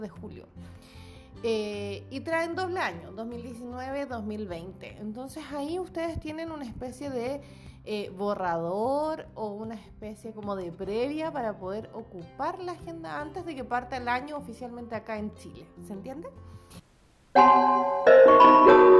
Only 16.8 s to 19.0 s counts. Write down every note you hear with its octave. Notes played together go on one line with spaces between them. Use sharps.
C#5 F#5 G#5 A5 C6
A#4 C5 D#5 E5
D#4 C#6
D#4 B5
F#4 G#4 A#4 C#5 A5 D#6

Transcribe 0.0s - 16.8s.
de julio. Eh, y traen doble año, 2019-2020. Entonces ahí ustedes tienen una especie de eh, borrador o una especie como de previa para poder ocupar la agenda antes de que parta el año oficialmente acá en Chile. ¿Se entiende?